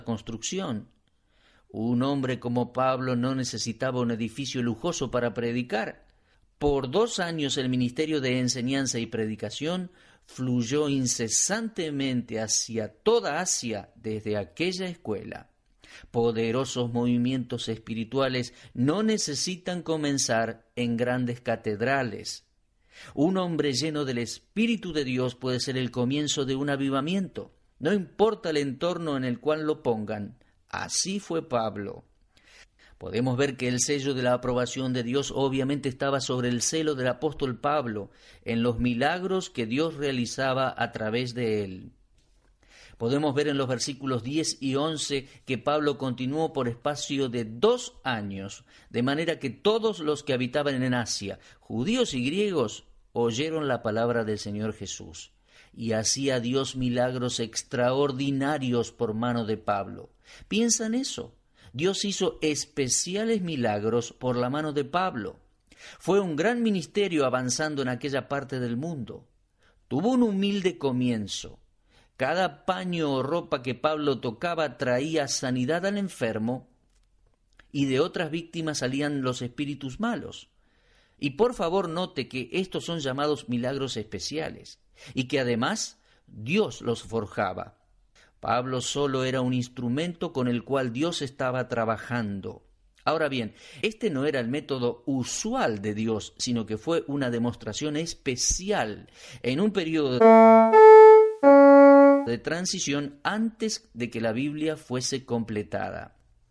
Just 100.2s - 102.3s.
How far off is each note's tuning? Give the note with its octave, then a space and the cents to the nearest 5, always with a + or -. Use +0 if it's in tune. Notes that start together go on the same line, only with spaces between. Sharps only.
A3 +35
A4 -15
C#4 +15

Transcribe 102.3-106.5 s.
de transición antes de que la Biblia fuese completada.